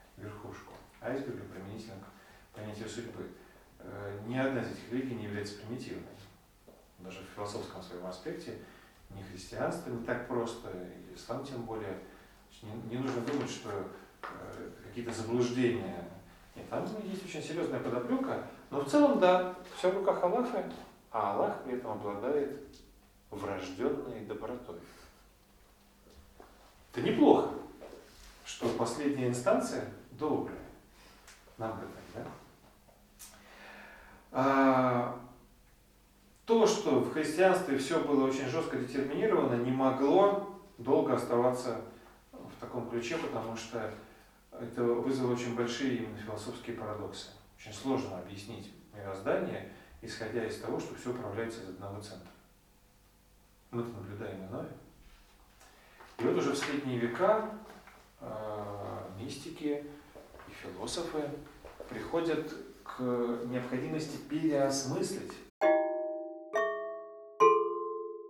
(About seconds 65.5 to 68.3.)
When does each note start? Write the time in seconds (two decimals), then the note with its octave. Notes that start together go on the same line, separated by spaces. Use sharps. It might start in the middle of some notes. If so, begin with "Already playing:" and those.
65.61 E4 F4 G4 D#5 G5
66.53 G#4 E5 C#6
67.40 F4 G#4 A4 C6